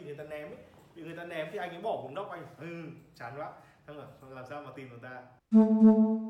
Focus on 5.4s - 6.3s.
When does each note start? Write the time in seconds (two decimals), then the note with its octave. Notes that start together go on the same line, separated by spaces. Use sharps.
5.52 A3
5.80 A3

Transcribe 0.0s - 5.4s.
người ta ném ấy, bị người ta ném thì anh ấy bỏ vùng đốc anh ừ chán quá. Xong rồi, làm sao mà tìm được ta?